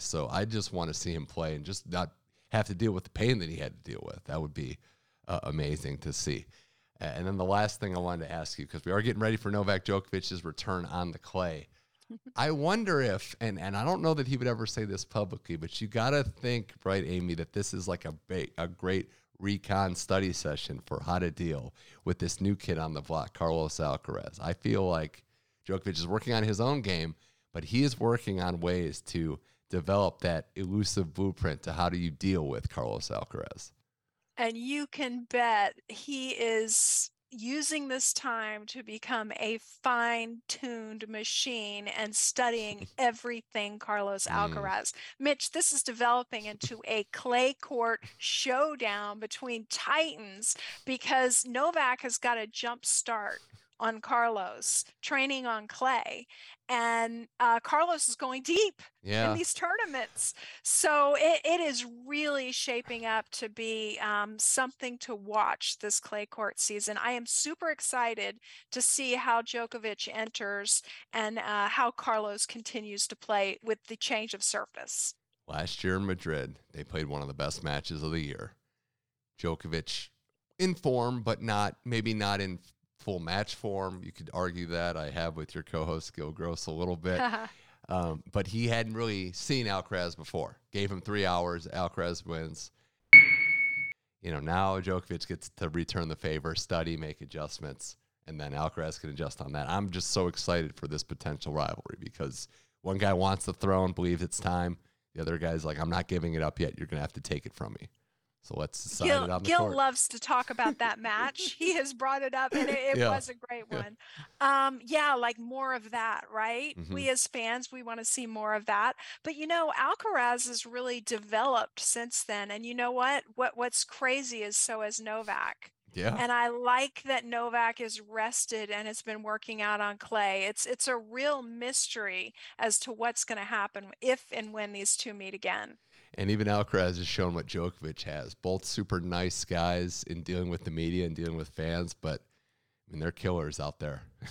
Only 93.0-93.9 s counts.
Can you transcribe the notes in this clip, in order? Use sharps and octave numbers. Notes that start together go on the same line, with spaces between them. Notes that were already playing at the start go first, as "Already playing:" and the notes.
C#7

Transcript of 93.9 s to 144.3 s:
You know, now Djokovic gets to return the favor, study, make adjustments, and then Alcaraz can adjust on that. I'm just so excited for this potential rivalry because one guy wants the throne, believes it's time. The other guy's like, I'm not giving it up yet. You're going to have to take it from me. So let's decide it Gil, on the Gil court. loves to talk about that match. he has brought it up, and it, it Yeah. was a great one. Um, yeah, like more of that, right? Mm-hmm. We as fans, we want to see more of that. But you know, Alcaraz has really developed since then. And you know what? What what's crazy is so has Novak. Yeah. And I like that Novak is rested and has been working out on clay. It's it's a real mystery as to what's going to happen if and when these two meet again. And even Alcaraz has shown what Djokovic has. Both super nice guys in dealing with the media and dealing with fans, but I mean they're killers out there.